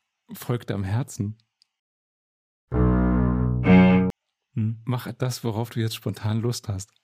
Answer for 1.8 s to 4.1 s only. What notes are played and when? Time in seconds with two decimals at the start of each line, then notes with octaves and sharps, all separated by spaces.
2.72 B1
3.64 F#2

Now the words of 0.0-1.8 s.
folg deinem Herzen.